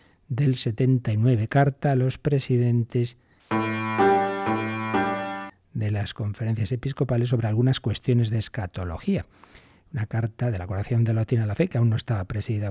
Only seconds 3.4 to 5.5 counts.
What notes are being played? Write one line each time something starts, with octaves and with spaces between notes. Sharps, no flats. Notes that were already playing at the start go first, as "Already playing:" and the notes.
A2
G3 D4 G4
A2
G3 D4 G4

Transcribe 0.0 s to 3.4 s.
del 79, carta a los presidentes